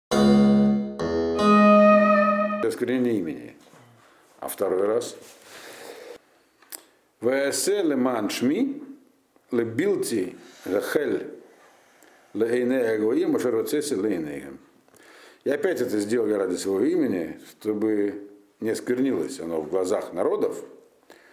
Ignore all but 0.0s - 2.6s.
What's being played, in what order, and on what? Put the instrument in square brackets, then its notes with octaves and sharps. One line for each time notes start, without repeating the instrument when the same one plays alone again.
[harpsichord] C#2 B3 F5
E2
[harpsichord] G#3 [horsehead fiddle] D#5